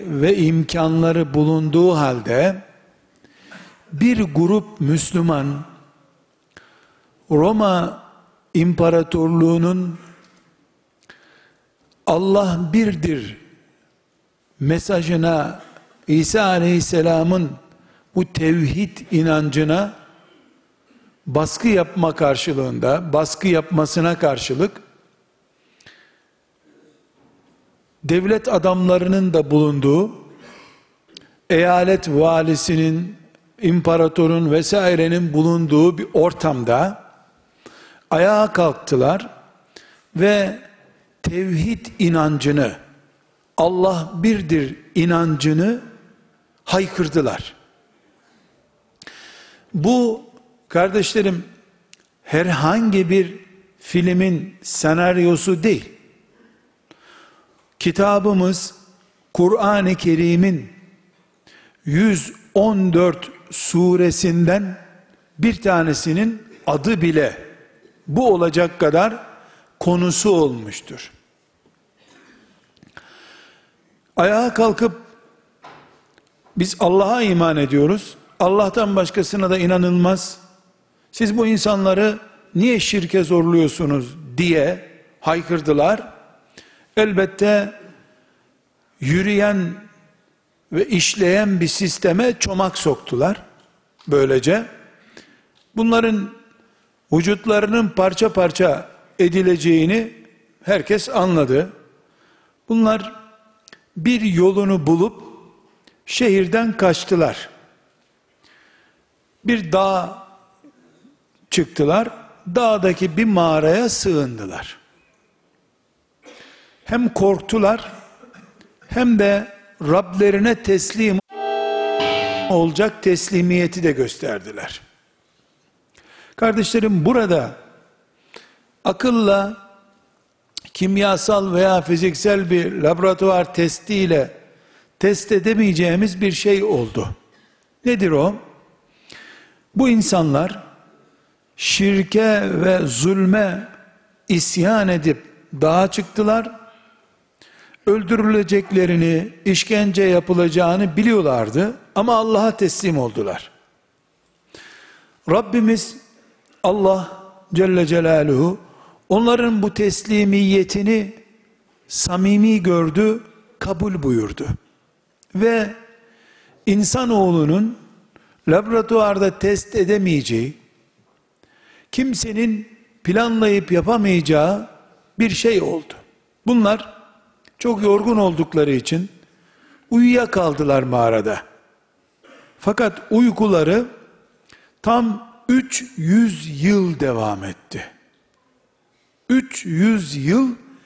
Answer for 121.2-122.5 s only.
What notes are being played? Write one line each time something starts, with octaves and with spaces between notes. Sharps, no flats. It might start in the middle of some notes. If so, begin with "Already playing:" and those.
A#3 D#4 G4 G#4 E5
D4 B5